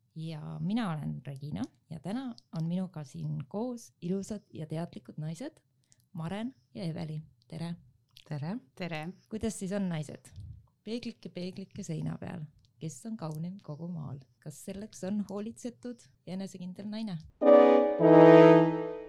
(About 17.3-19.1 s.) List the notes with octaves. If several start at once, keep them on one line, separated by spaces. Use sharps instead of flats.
B3 C#4 D#4 G#4 D5
E3 D#4 A4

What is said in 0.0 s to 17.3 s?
ja mina olen Regina ja täna on minuga siin koos ilusad ja teadlikud naised Maren ja Eveli, tere. tere. tere. kuidas siis on naised? peeglike, peeglike seina peal kes on kaunim kogu maal, kas selleks on hoolitsetud ja enesekindel naine?